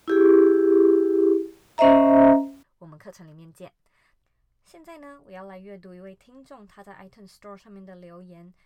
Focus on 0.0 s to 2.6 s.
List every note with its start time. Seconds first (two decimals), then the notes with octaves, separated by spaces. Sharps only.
0.08 E4 G4 G#4
1.78 C#4 C5 D#5 E5 A#5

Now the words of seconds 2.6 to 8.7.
我们课程里面见。现在呢，我要来阅读一位听众他在 iTunes Store 上面的留言。